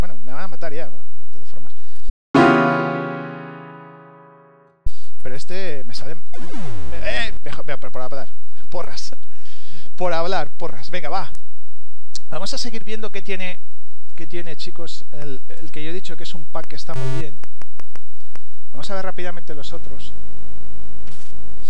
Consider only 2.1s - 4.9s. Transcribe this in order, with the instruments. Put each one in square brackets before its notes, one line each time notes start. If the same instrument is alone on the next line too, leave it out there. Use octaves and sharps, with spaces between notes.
[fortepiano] C#3 E3 B3 C#4 F4 G4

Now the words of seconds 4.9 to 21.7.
Pero este me sale... ¡Eh! Por hablar. Porras. Por hablar, porras. Venga, va. Vamos a seguir viendo qué tiene que tiene, chicos, el, que yo he dicho que es un pack que está muy bien. Vamos a ver rápidamente los otros.